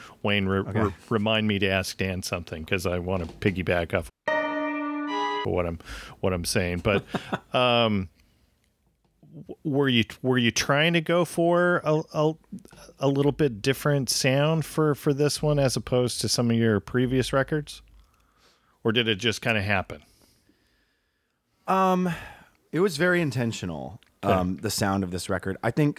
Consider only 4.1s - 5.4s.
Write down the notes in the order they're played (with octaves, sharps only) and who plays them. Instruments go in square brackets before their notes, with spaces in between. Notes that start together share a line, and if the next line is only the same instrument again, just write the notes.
[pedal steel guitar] D4 [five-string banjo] D#5 [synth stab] A#5
[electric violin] G#4 B5